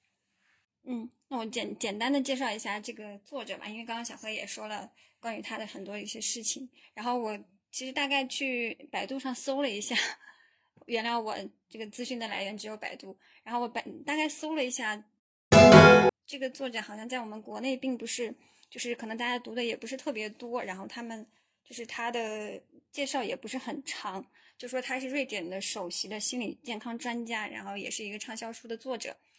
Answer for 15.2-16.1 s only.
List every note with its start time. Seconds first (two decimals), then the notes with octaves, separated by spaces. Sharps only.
15.52 G#3 B3 E5 F5
15.72 G#3 F#4 A4 B4 F5 G#5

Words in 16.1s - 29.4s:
这个作者好像在我们国内并不是，就是可能大家读的也不是特别多。然后他们就是他的介绍也不是很长，就说他是瑞典的首席的心理健康专家，然后也是一个畅销书的作者，